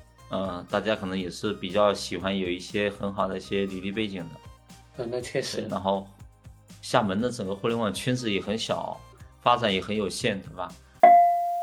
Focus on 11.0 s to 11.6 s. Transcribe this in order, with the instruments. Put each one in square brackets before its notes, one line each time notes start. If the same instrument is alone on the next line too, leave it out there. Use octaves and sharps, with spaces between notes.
[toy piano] F5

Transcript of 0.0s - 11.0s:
呃，大家可能也是比较喜欢有一些很好的一些履历背景的，嗯，那确实，然后。厦门的整个互联网圈子也很小，发展也很有限，对吧？